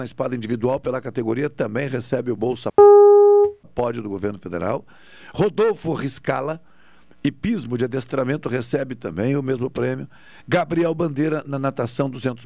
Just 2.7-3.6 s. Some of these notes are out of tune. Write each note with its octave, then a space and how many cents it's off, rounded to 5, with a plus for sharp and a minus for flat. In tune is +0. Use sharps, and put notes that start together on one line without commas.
G#4 -25